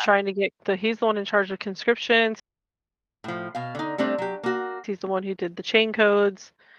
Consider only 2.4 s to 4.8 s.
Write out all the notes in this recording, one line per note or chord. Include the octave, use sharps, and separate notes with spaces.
A2 F3
B2 F5
D3 D#4
G3 A3 C4 D4
F#3 G4
A#3 F#4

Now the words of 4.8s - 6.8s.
He's the one who did the chain codes.